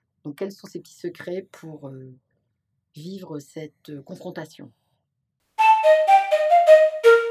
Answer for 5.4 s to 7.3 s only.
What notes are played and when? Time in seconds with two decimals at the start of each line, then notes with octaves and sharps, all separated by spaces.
5.59 A5
5.84 D#5
6.08 G5
6.31 D#5
6.50 F5
6.67 D#5
7.04 A#4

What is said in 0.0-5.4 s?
Donc quels sont ces petits secrets pour vivre cette confrontation?